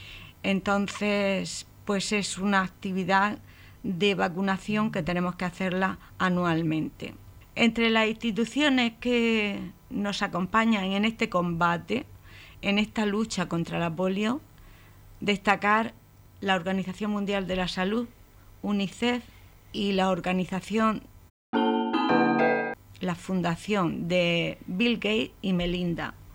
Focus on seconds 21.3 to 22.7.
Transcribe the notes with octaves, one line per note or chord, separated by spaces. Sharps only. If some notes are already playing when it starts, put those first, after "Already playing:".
A#3 C#4 A4 A5 G7
C4 D#4 G#5 D#6 G7
D3 A#3 E4 B4 F#5 D#6
A4 B4 D#5 E5 G5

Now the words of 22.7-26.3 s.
la fundación de Bill Gates y Melinda.